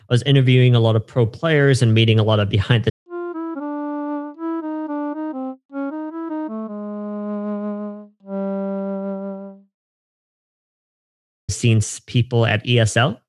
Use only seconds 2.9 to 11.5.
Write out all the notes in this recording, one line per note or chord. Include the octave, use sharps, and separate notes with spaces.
F4
E4
C#4
D4
E4
D#4
D4
D#4
C4
C#4
D#4
E4
D#4
A3
G#3
G3